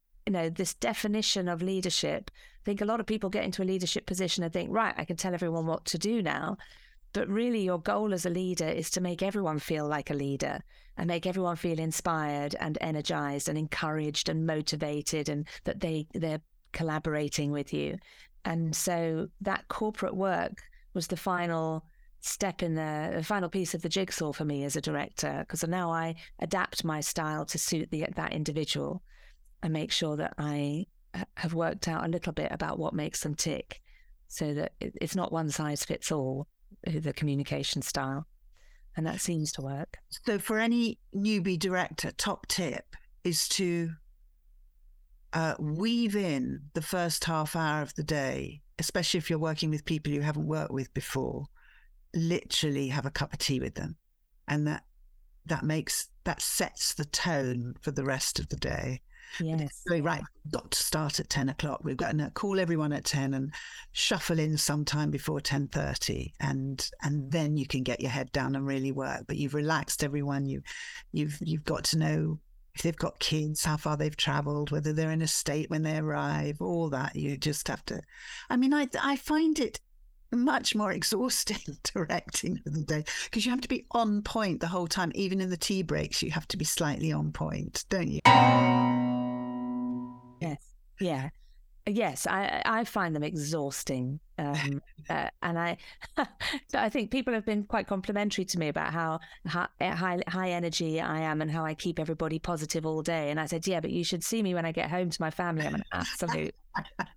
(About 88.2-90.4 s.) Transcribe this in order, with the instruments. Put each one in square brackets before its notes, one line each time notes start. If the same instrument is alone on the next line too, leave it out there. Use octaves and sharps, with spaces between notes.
[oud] B2 C4 C#4 [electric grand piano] A#5 B5 C#7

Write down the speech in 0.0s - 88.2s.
you know this definition of leadership. I think a lot of people get into a leadership position and think, right, I can tell everyone what to do now. But really, your goal as a leader is to make everyone feel like a leader and make everyone feel inspired and energized and encouraged and motivated and that they, they're collaborating with you. And so that corporate work was the final step in the, final piece of the jigsaw for me as a director because now I adapt my style to suit the, that individual and make sure that I have worked out a little bit about what makes them tick so that it's not one size fits all uh, the communication style. And that seems to work. So for any newbie director top tip is to uh, weave in the first half hour of the day especially if you're working with people you haven't worked with before literally have a cup of tea with them. And that that makes that sets the tone for the rest of the day. Yes. So, right, got to start at 10 o'clock. We've got to call everyone at 10 and shuffle in sometime before 10.30 and and then you can get your head down and really work. But you've relaxed everyone. You you've you've got to know if they've got kids, how far they've travelled, whether they're in a state when they arrive, all that. You just have to. I mean, I I find it much more exhausting directing for the day because you have to be on point the whole time. Even in the tea breaks, you have to be slightly on point, don't you?